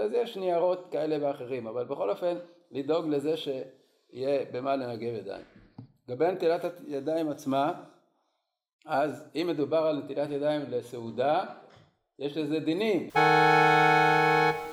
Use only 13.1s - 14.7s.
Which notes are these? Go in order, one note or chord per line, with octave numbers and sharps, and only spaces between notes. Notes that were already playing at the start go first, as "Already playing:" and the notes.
D#3 A4 F#5 G#5